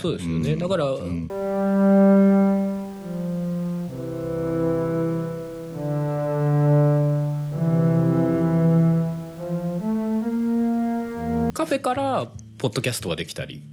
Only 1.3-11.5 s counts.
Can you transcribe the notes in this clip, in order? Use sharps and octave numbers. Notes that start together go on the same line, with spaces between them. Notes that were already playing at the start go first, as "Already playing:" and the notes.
Already playing: G3
F3
C2 C3 E3
D3
F2 C3 E3
F3
A3
A#3
E2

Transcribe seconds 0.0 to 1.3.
そうですよね、ん。だから、うん。